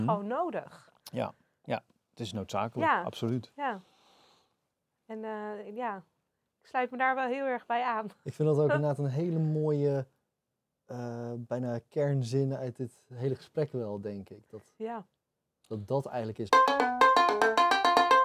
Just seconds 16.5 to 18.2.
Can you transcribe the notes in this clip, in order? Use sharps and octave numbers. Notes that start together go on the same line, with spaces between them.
C5
C#4
B3
C5
F4
G#3
A3
F4
G4
F4
F4
C5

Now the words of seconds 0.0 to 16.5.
gewoon nodig. Het is noodzakelijk, Ja. absoluut. Ja. En eh, ja, sluit me daar wel heel erg bij aan. Ik vind dat ook inderdaad een hele mooie, eh, bijna kernzin uit dit hele gesprek wel, denk ik. Dat Ja, dat, dat eigenlijk is